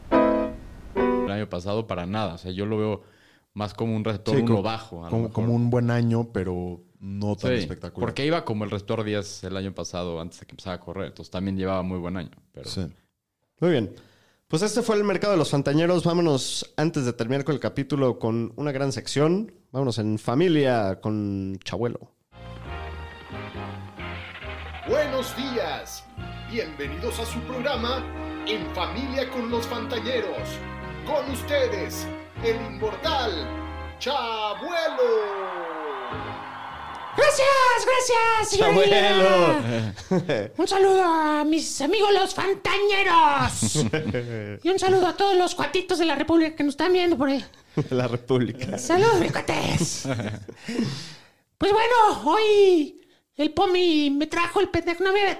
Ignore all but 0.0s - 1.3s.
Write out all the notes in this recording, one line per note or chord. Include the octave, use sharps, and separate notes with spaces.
A3 C4 E4 B4 D#5
G3 B3 F#4 B4